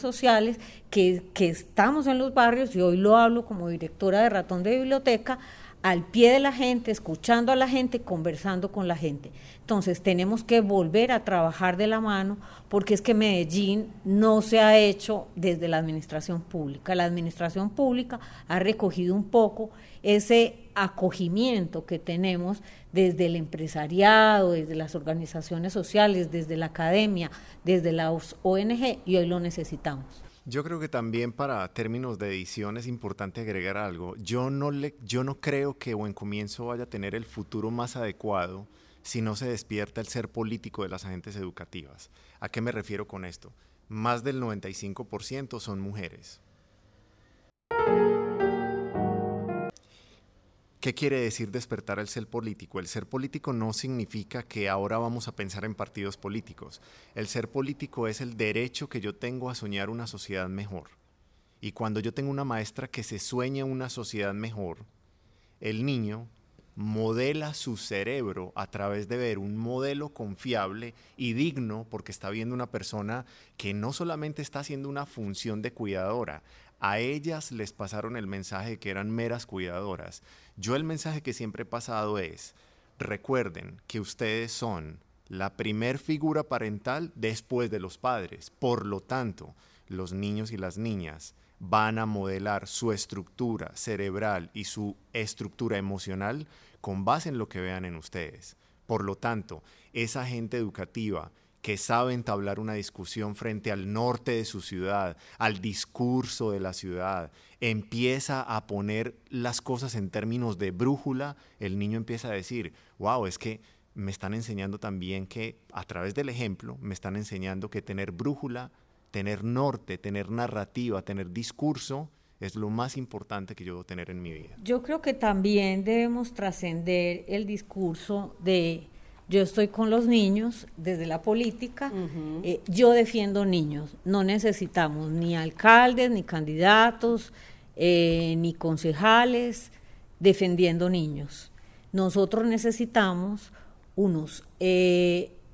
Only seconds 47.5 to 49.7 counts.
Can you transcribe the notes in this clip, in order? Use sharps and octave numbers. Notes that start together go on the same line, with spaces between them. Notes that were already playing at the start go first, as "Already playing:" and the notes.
A#4
A4
A#2 F#3 G#4
A#2 F#3 G4
G#2 D#3 F#3 F#4
D#3 F#3 F4